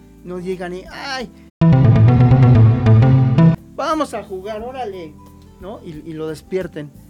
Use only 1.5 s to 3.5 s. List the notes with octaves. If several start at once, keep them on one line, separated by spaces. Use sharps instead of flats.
E3
C3
A2
A2
B2
B2
C3
B2
A2
A2
C3
E3